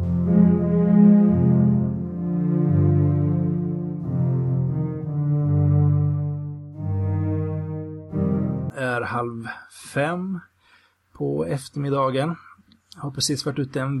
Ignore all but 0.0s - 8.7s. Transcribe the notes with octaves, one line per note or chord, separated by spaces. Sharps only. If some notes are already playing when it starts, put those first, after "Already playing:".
Already playing: F2 C3
F3 G#3
F3 G#3
F2 C3
D3 F3
G2
F2 C3
D#3
D3
G2
G2 D#3
F2 C3 D#3 G3